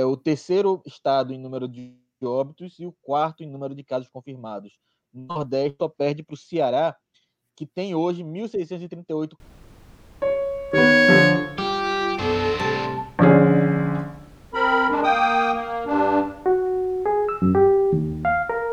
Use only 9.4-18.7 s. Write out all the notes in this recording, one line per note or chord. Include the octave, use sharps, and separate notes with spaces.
C#5
D#3 B3 C#5
D3 F3
G3 F4 G4
B1 F#2 B3 D4 A4 C5
A2 C3 G3 A5
A#1 D3 C#4 G#4
C4 A#4 B5
D#3 G#3 D4
A#3 G5 D#6
A#3
G2 D4
F#4
G#4
E6
F#2
G4
D#2
F5
A#4